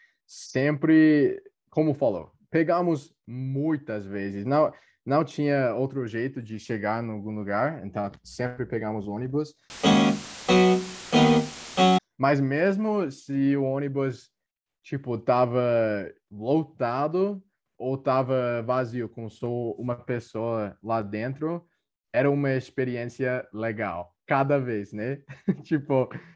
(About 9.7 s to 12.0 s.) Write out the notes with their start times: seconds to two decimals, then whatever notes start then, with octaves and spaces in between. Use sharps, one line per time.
9.84 D#2 C#3 G#3 C#4 F#4
10.49 B2 F#3 B3 F#4
11.13 D#2 D#3 B3 D#4
11.78 F#3 C#4 F#4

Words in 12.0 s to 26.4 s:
Mas mesmo se o ônibus, tipo, tava lotado ou tava vazio com só uma pessoa lá dentro, era uma experiência legal, cada vez, né? tipo,